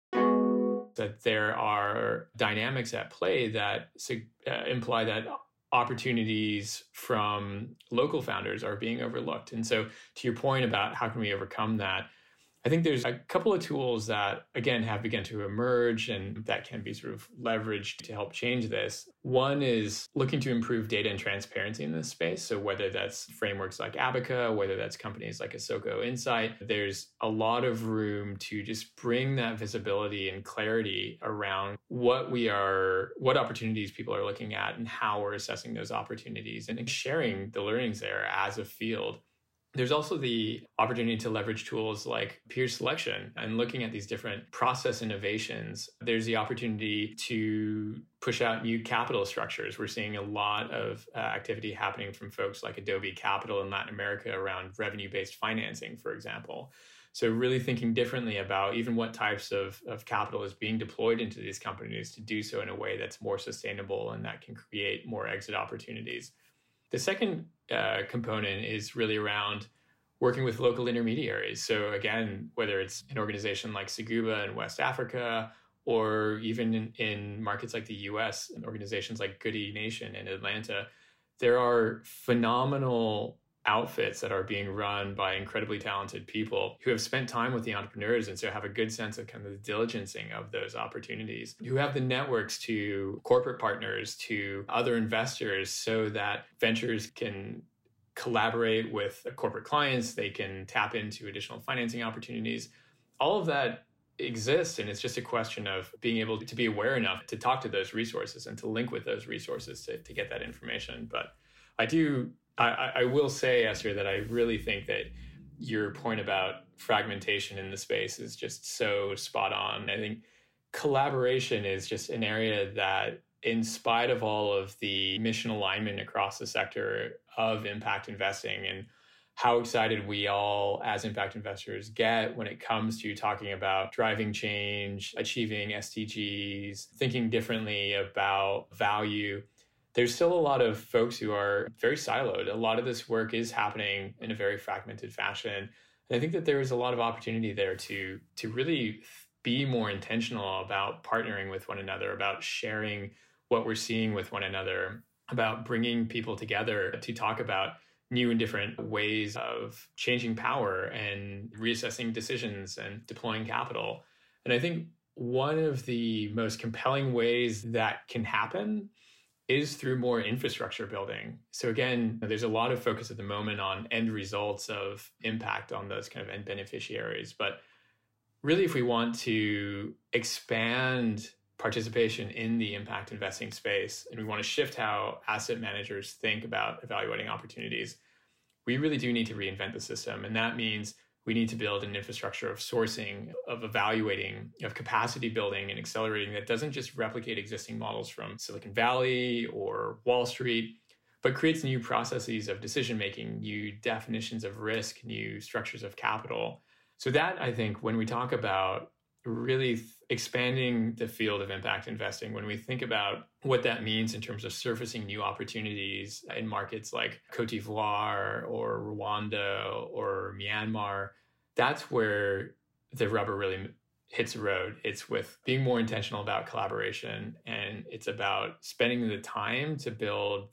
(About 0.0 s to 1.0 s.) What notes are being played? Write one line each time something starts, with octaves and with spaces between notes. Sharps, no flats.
G#3 B3 F#4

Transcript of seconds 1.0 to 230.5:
that there are dynamics at play that uh, imply that opportunities from local founders are being overlooked. And so, to your point about how can we overcome that, I think there's a couple of tools that, again, have begun to emerge and that can be sort of leveraged to help change this. One is looking to improve data and transparency in this space. So, whether that's frameworks like Abaca, whether that's companies like Asoko Insight, there's a lot of room to just bring that visibility and clarity around what we are, what opportunities people are looking at, and how we're assessing those opportunities and sharing the learnings there as a field. There's also the opportunity to leverage tools like peer selection and looking at these different process innovations. There's the opportunity to push out new capital structures. We're seeing a lot of uh, activity happening from folks like Adobe Capital in Latin America around revenue based financing, for example. So, really thinking differently about even what types of, of capital is being deployed into these companies to do so in a way that's more sustainable and that can create more exit opportunities. The second uh, component is really around working with local intermediaries. So again, whether it's an organization like Seguba in West Africa, or even in, in markets like the U.S. and organizations like Goody Nation in Atlanta, there are phenomenal outfits that are being run by incredibly talented people who have spent time with the entrepreneurs and so have a good sense of kind of the diligencing of those opportunities, who have the networks to corporate partners, to other investors, so that ventures can collaborate with corporate clients, they can tap into additional financing opportunities. All of that exists and it's just a question of being able to be aware enough to talk to those resources and to link with those resources to, to get that information but i do I, I will say, Esther, that I really think that your point about fragmentation in the space is just so spot on. I think collaboration is just an area that, in spite of all of the mission alignment across the sector of impact investing and how excited we all as impact investors get when it comes to talking about driving change, achieving SDGs, thinking differently about value there's still a lot of folks who are very siloed. A lot of this work is happening in a very fragmented fashion. And I think that there is a lot of opportunity there to to really be more intentional about partnering with one another, about sharing what we're seeing with one another, about bringing people together to talk about new and different ways of changing power and reassessing decisions and deploying capital. And I think one of the most compelling ways that can happen is through more infrastructure building. So again, there's a lot of focus at the moment on end results of impact on those kind of end beneficiaries, but really if we want to expand participation in the impact investing space and we want to shift how asset managers think about evaluating opportunities, we really do need to reinvent the system and that means we need to build an infrastructure of sourcing, of evaluating, of capacity building and accelerating that doesn't just replicate existing models from Silicon Valley or Wall Street, but creates new processes of decision making, new definitions of risk, new structures of capital. So, that I think when we talk about really expanding the field of impact investing, when we think about what that means in terms of surfacing new opportunities in markets like Cote d'Ivoire or Rwanda or Myanmar, that's where the rubber really hits the road. It's with being more intentional about collaboration and it's about spending the time to build